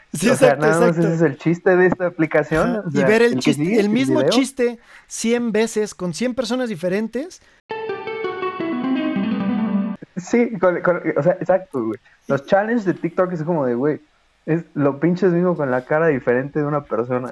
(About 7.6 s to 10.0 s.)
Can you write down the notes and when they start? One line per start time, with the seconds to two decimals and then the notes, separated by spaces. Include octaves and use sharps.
7.71 A4
7.89 G4
8.07 A4
8.24 F#4
8.42 F#4
8.60 E4
8.72 B3
8.84 C4
8.96 D#4
9.16 G3
9.23 A3
9.31 B3
9.40 G3
9.49 B3
9.58 A3
9.66 G3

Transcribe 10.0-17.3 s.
Sí, o sea, exacto, güey. Los challenges de TikTok es como de, güey, es lo pinches mismo con la cara diferente de una persona.